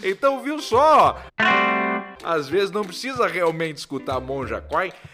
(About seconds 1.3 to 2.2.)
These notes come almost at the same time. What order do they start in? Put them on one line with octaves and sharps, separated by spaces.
A3 F4 F#4 C4 G3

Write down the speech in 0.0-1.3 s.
Então, viu só?